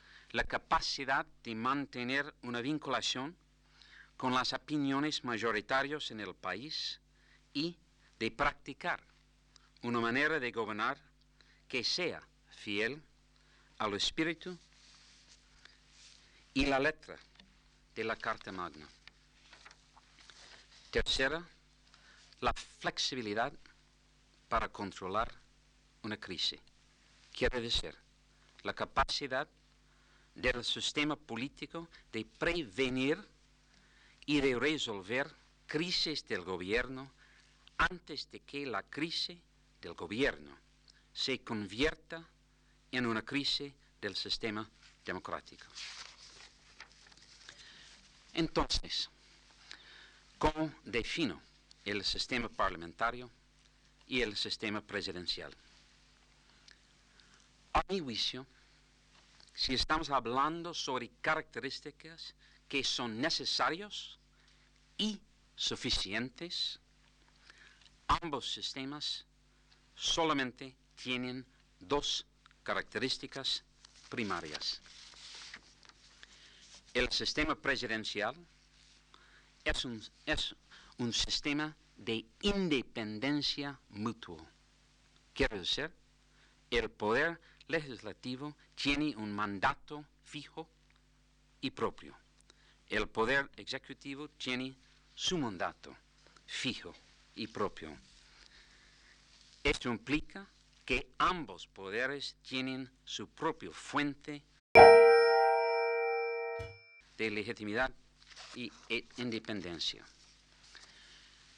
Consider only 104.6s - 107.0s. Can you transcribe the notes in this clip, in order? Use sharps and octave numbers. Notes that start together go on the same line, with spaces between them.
A#4 E5 G5 D7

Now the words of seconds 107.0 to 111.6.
de legitimidad y e independencia.